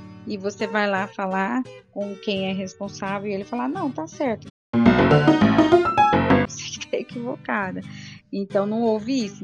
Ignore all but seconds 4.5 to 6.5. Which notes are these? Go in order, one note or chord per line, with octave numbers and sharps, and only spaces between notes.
A#2
B1
F#1
D3
D#4
A1
D#4
F4
E6
G#5
F#1
G1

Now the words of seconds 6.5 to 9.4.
você está equivocada. Então não houve isso.